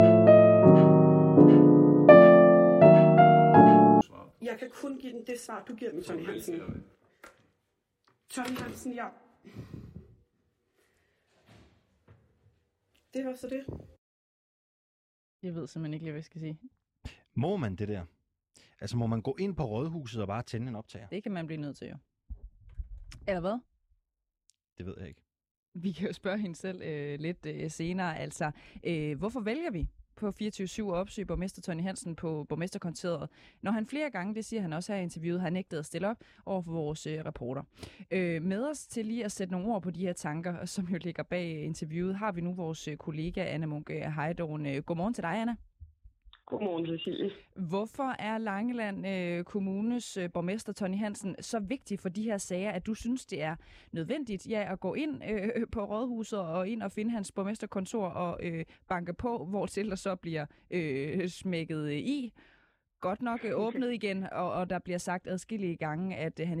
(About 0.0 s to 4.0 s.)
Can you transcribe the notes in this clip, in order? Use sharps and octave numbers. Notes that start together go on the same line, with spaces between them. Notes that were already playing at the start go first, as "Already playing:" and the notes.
Already playing: A2 F3 A3 E5
D#5
C3 D#3 F#3
D3 F3 G#3 B3 D4
F3 A3 C4 D5
D#3 F#3 A#3 E5
F5
A#2 F#3 A3 D4 G#5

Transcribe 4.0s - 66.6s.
svar. Jeg kan kun give dem det svar, du giver dem, Tony Hansen. Tony Hansen, ja. Det var så det. Jeg ved simpelthen ikke lige, hvad jeg skal sige. Må man det der? Altså må man gå ind på rådhuset og bare tænde en optager? Det kan man blive nødt til, jo. Eller hvad? Det ved jeg ikke. Vi kan jo spørge hende selv øh, lidt øh, senere. Altså, øh, hvorfor vælger vi på 24-7 at opsøge borgmester Tony Hansen på borgmesterkontoret, når han flere gange, det siger han også her i interviewet, har nægtet at stille op over for vores øh, reporter. Øh, med os til lige at sætte nogle ord på de her tanker, som jo ligger bag øh, interviewet, har vi nu vores øh, kollega Anna Munke øh, Heidorn. Øh, godmorgen til dig, Anna. Godmorgen, Cecilie. Hvorfor er Langeland øh, Kommunes øh, borgmester Tony Hansen så vigtig for de her sager, at du synes, det er nødvendigt ja, at gå ind øh, på rådhuset og ind og finde hans borgmesterkontor og øh, banke på, hvor til der så bliver øh, smækket i? Godt nok øh, åbnet igen, og, og der bliver sagt adskillige gange, at øh, han